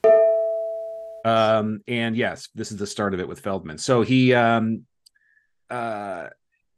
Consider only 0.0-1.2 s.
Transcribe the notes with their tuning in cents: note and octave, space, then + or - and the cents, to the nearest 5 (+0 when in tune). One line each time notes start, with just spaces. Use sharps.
A4 +0 E5 +0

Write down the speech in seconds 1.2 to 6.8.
Um, and yes, this is the start of it with Feldman. So he, um, uh,